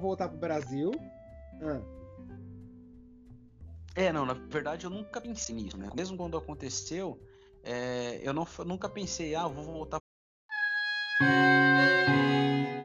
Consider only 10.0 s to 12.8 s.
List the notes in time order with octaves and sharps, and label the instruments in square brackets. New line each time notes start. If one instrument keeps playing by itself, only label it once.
[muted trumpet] G#5
[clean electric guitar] C#3 [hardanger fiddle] F#4 F#5 [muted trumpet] C5
[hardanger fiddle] F#4 C#5
[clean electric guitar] C#3 [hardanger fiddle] B3 G#4